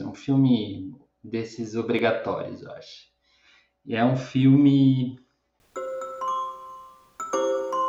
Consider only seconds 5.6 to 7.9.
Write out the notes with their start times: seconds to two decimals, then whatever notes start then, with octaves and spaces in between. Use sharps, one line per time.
5.76 F#4 C5 E6
6.01 E6
6.21 C6
6.28 D6
7.20 E6
7.33 E4 G4 C5 D6
7.73 C6